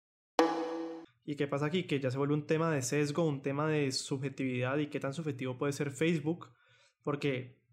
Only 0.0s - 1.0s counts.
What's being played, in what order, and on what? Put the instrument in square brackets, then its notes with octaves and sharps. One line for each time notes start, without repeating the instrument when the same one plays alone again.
[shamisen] E3